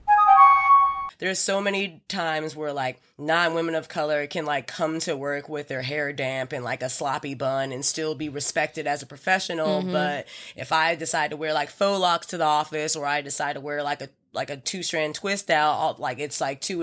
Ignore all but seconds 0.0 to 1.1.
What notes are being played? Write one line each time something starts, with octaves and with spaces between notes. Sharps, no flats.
G#5
D#6
G5
C#6